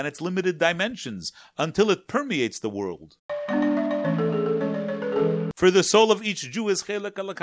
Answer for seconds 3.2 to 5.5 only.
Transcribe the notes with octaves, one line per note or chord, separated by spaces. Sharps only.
D5
G#3 B3 D4 D5
D5
E5
D5
E3 A3 C#4 C#5
A4
G#4
A4
G#3 C#4 C#5
D5
C#5
B4
G#4
E3 G#3 C#4 A4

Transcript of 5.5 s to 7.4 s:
For the soul of each Jew is chelek